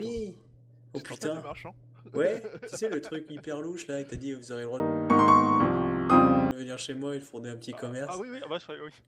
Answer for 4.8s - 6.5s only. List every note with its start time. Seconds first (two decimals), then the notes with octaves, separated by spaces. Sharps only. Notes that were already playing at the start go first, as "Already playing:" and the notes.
Already playing: G2 D#3 A#3 D#4
5.09 G#2 D#3 A#3 D#4 C#6
5.19 C6
5.28 C#6
5.60 C2 C3 F3
6.10 F2 C#3 G3 C4 F4 D#6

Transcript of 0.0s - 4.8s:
oui Oh putain marchand. Ouais, tu sais le truc hyper louche là, que t'as dit vous aurez le droit